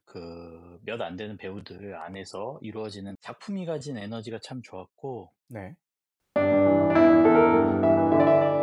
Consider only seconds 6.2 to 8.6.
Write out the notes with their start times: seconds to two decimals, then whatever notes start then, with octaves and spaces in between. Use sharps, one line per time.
6.36 G2 D4
6.52 G2
6.66 E3
6.81 E3
6.90 D4
6.95 E2 E4
7.10 E3
7.25 E2 A4
7.35 A#4
7.39 E3
7.54 G2
7.68 G2
7.83 E3 E5
7.97 E3
8.12 D3 E5
8.20 D5
8.27 D3 E5
8.41 D5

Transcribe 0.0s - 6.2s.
그몇 안 되는 배우들 안에서 이루어지는 작품이 가진 에너지가 참 좋았고, 네.